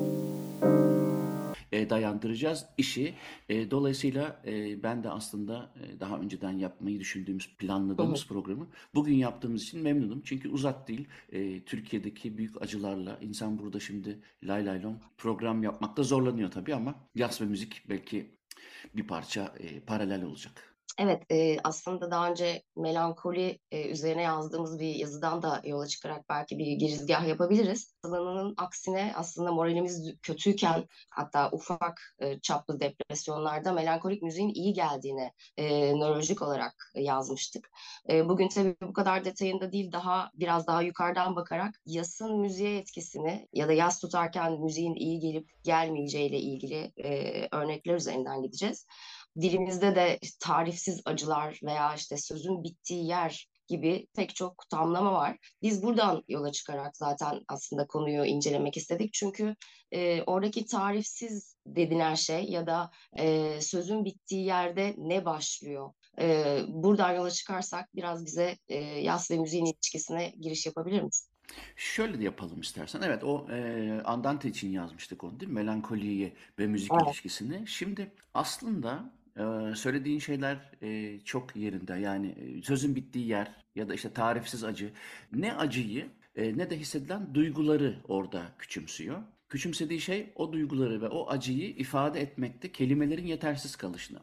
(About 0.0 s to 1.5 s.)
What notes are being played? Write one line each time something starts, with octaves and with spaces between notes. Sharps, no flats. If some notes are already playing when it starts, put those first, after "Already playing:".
Already playing: D3 G3 C4 D#4
D3 G3 C4 D#4